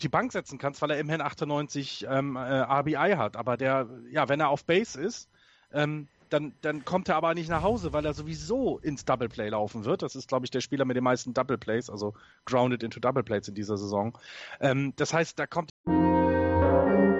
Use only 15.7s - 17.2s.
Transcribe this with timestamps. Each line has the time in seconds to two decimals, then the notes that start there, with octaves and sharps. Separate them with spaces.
15.87 F2 C3 A#3 D#4
16.62 G2 C3 F3 C#4
16.86 C#3 G3 A#4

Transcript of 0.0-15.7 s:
die Bank setzen kannst, weil er immerhin 98 ähm, äh, RBI hat. Aber der, ja, wenn er auf Base ist, ähm, dann, dann kommt er aber nicht nach Hause, weil er sowieso ins Double Play laufen wird. Das ist, glaube ich, der Spieler mit den meisten Double Plays, also grounded into Double Plays in dieser Saison. Ähm, das heißt, da kommt